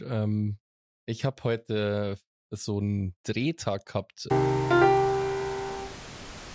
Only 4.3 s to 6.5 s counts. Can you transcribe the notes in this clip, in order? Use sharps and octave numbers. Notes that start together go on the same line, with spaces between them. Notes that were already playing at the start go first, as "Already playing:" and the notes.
Already playing: C2 C3 D#3 G4
F4
G4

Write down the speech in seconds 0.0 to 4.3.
Ähm, ich habe heute so einen Drehtag gehabt.